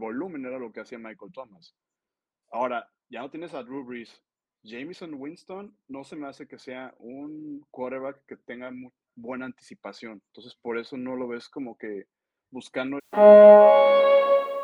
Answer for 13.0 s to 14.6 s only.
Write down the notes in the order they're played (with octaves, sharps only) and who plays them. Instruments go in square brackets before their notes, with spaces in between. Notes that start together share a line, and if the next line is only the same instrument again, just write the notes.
[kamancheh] G#3
C#5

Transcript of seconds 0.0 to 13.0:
volumen, era lo que hacía Michael Thomas. Ahora, ya no tienes a Drew Brees. Jameson Winston no se me hace que sea un quarterback que tenga mu- buena anticipación. Entonces, por eso no lo ves como que buscando